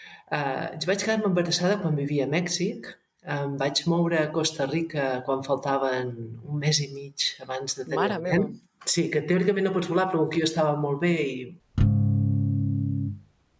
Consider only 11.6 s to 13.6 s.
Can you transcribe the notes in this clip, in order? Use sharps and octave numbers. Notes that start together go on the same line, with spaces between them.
G#2 C#3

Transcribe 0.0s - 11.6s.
uh, jo vaig quedar-me embarassada quan vivia a Mèxic em vaig moure a Costa Rica quan faltaven un mes i mig abans de tenir Mare meva. Sí, que teòricament no pots volar, però que jo estava molt bé i